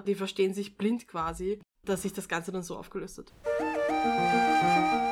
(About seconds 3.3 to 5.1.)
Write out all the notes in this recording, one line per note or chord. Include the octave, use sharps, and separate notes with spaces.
A#4 D5
D#4 A5
A#4 D5
D#4 G5
A#3
F3
A#3
D#4
F3
D#4
A#3